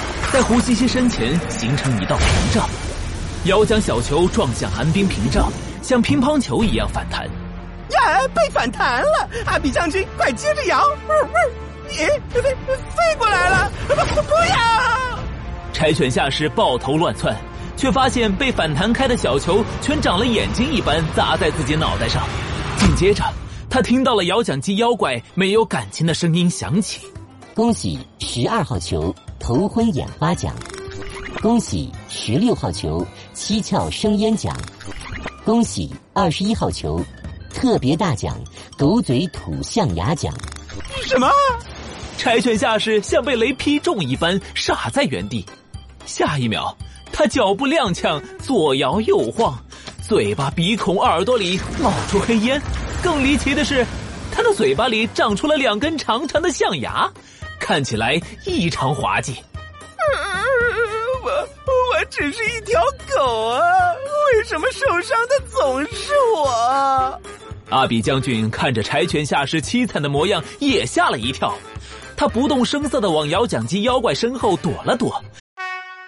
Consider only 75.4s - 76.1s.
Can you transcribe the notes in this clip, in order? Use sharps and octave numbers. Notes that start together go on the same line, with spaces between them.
F#4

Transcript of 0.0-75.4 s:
在胡西西身前形成一道屏障。摇将小球撞向寒冰屏障，像乒乓球一样反弹。呀，被反弹了！阿比将军，快接着摇！你飞飞过来了！不不要！柴犬下士抱头乱窜，却发现被反弹开的小球全长了眼睛一般砸在自己脑袋上。紧接着。他听到了摇奖机妖怪没有感情的声音响起：“恭喜十二号球头昏眼花奖，恭喜十六号球七窍生烟奖，恭喜二十一号球特别大奖狗嘴吐象牙奖。”什么？柴犬下士像被雷劈中一般，傻在原地。下一秒，他脚步踉跄，左摇右晃，嘴巴、鼻孔、耳朵里冒出黑烟。更离奇的是，他的嘴巴里长出了两根长长的象牙，看起来异常滑稽。我我只是一条狗啊，为什么受伤的总是我？阿比将军看着柴犬下士凄惨的模样，也吓了一跳。他不动声色的往摇奖机妖怪身后躲了躲，